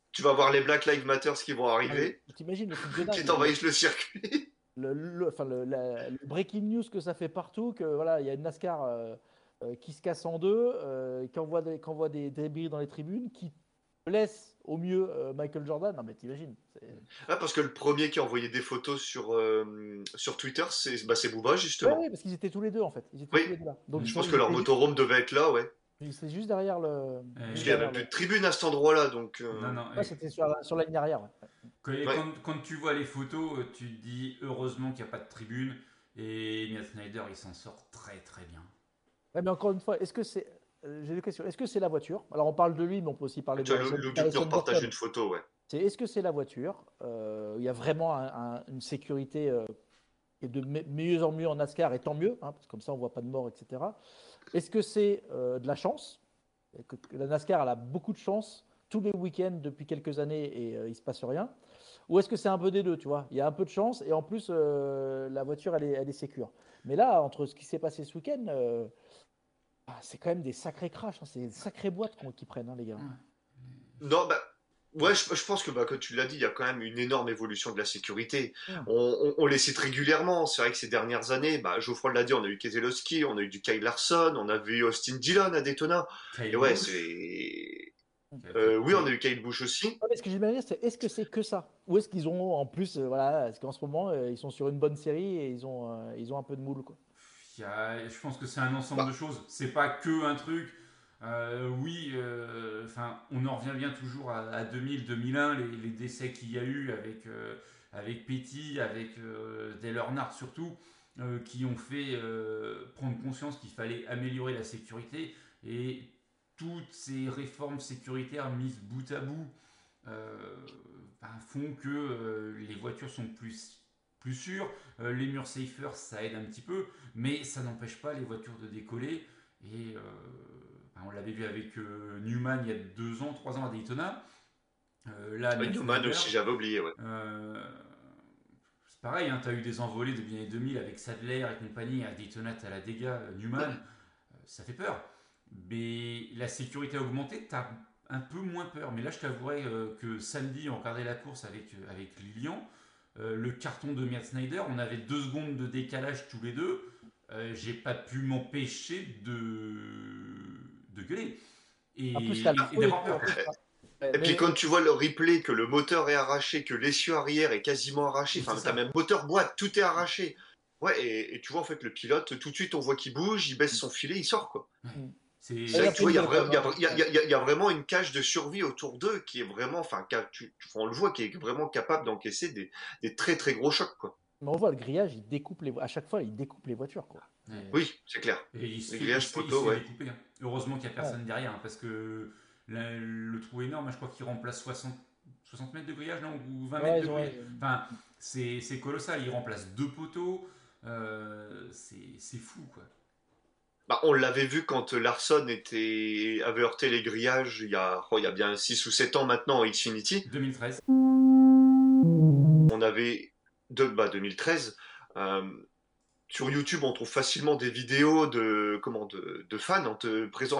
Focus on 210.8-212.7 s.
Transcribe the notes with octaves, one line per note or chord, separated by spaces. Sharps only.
C4
E3
D#3
C#3
D#3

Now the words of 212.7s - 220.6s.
on avait de bah, 2013 euh, sur YouTube on trouve facilement des vidéos de comment de, de fans en te- présents